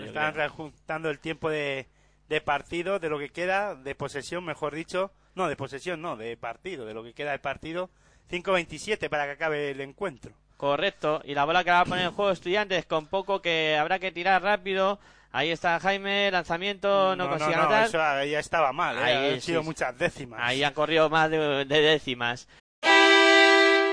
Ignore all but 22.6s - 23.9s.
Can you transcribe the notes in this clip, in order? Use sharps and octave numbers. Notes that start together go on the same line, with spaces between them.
E4 G4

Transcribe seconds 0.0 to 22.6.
estaban reajustando el tiempo de, de partido, de lo que queda, de posesión, mejor dicho. No, de posesión, no, de partido, de lo que queda de partido. 5.27 para que acabe el encuentro. Correcto, y la bola que va a poner en juego Estudiantes con poco que habrá que tirar rápido. Ahí está Jaime, lanzamiento, no, consigue no, anotar. eso ahí ya estaba mal, ¿eh? Ahí, han sido sí. muchas décimas. Ahí han corrido más de, de décimas.